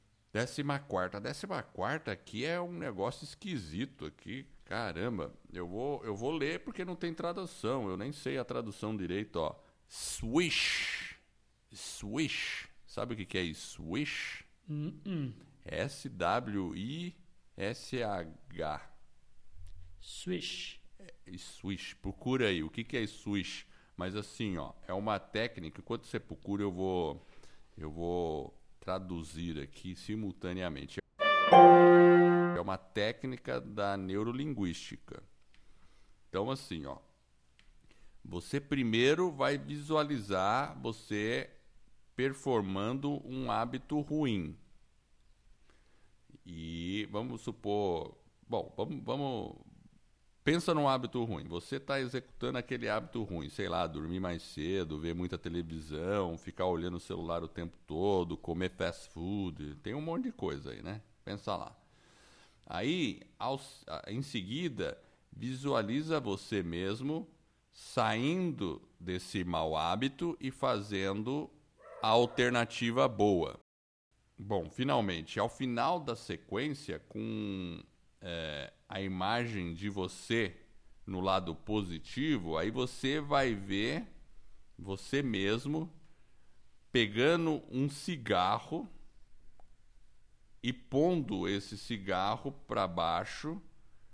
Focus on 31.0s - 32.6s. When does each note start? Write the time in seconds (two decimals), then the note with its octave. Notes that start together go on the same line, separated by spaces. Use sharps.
31.18 D5
31.52 F3 C5 G5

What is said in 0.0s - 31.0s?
Décima quarta. Décima quarta aqui é um negócio esquisito aqui. Caramba, eu vou, eu vou ler porque não tem tradução. Eu nem sei a tradução direito, ó. Swish. Swish. Sabe o que que é isso? Swish? Hum, hum. S-W-I-S-H. Swish. E Swish. Procura aí. O que que é swish? Mas assim, ó, é uma técnica. Enquanto você procura, eu vou, eu vou traduzir aqui simultaneamente.